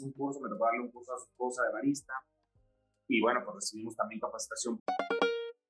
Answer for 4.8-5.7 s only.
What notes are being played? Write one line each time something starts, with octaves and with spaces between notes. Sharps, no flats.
F#5
F5
A#4
A#4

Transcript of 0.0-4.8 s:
un curso, me tocó darle un curso a su esposa de barista. Y bueno, pues recibimos también capacitación